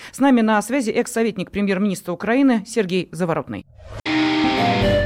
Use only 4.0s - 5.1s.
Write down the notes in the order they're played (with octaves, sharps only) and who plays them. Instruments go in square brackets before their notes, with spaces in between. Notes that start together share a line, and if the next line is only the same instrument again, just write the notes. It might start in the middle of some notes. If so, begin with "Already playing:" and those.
[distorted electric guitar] E2 C3 [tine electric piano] D#4
[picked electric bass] C4
[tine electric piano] G2 A#2 G#3 [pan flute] F5
[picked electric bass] F#1 [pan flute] D5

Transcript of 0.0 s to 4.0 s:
С нами на связи экс-советник премьер-министра Украины Сергей Заворотный.